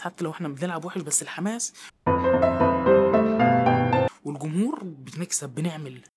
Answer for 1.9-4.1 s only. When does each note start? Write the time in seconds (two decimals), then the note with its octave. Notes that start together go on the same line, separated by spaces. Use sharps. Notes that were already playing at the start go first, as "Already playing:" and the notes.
2.06 F2 B4
2.24 C5
2.33 F2
2.42 E5
2.60 F2 B4
2.86 G3 C5
3.13 A3 E5
3.39 B2 F5
3.66 B2 G5
3.93 C4 A5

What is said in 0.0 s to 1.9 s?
حتى لو إحنا بنلعب وحش بس الحماس